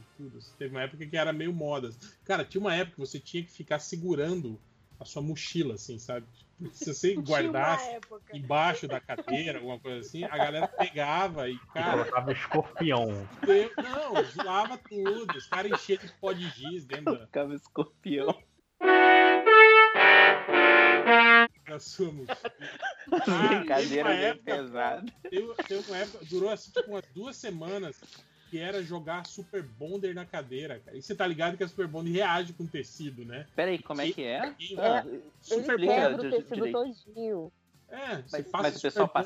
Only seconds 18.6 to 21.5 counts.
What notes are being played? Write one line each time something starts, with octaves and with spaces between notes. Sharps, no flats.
B3 D4 E4 F#4
A4
G2 B2 D3 D#3 F#3 G3
G2 A#2 D3 F#3 D4 F4
A#3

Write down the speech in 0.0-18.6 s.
tudo. Teve uma época que era meio moda. Cara, tinha uma época que você tinha que ficar segurando a sua mochila, assim, sabe? Porque se você guardasse embaixo da cadeira, alguma coisa assim, a galera pegava e, cara, colocava escorpião. não, zoava tudo. Os caras enchiam de pó de giz dentro da, Ficava escorpião.